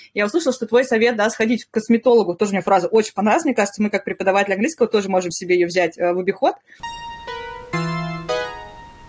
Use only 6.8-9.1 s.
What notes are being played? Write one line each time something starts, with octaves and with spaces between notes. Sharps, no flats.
A#5
A#4 B4
E3 F4 C6 E6 A6 C7
G#4 B4 D#5 F#5 G#5
A#5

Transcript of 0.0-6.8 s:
Я услышала, что твой совет, да, сходить к косметологу, тоже мне фраза очень понравилась. Мне кажется, мы как преподаватель английского тоже можем себе ее взять э, в обиход,